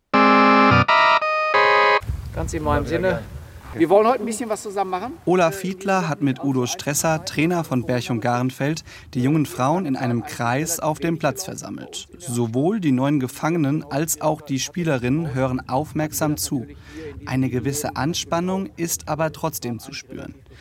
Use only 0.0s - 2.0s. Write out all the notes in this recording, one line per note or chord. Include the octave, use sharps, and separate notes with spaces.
G#3 C4 D5 E6
F#2 B2 D5 D#6 F6
D#5 E5 A#5 B5 D6 F6
D#5
G#4 C5 C#5 D#5 B5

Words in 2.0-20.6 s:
Ganz in meinem Sinne. Wir wollen heute ein bisschen was zusammen machen. Olaf Fiedler hat mit Udo Stresser, Trainer von Berchum-Garenfeld, die jungen Frauen in einem Kreis auf dem Platz versammelt. Sowohl die neuen Gefangenen als auch die Spielerinnen hören aufmerksam zu. Eine gewisse Anspannung ist aber trotzdem zu spüren.